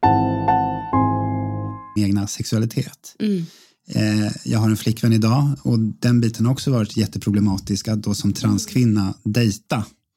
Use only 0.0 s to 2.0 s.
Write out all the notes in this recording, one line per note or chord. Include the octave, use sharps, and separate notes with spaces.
G#1 G#2 E3 C4 F#5 A5
F#5 A5
G#1 G#2 E3 C4 G#5 C6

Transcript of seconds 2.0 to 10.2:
egna sexualitet. Eh, jag har en flickvän idag och den biten har också varit jätteproblematisk att då som transkvinna dejta.